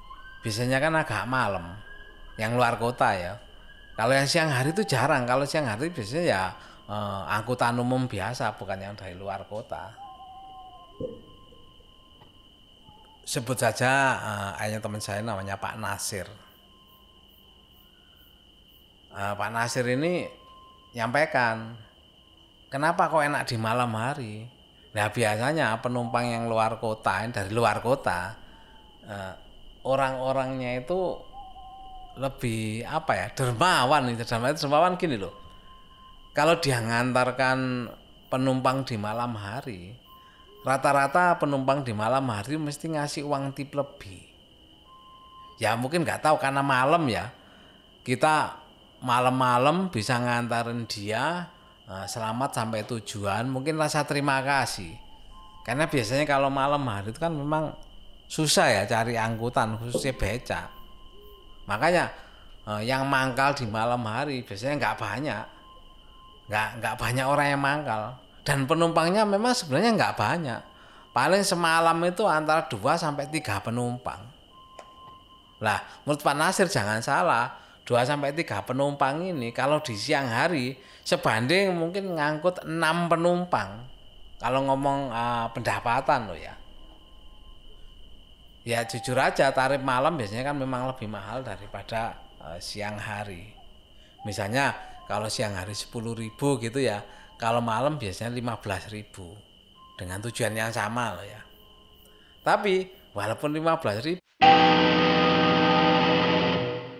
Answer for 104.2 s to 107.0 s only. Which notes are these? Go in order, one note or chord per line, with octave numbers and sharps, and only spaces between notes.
F2 B2 D#4 B4 G5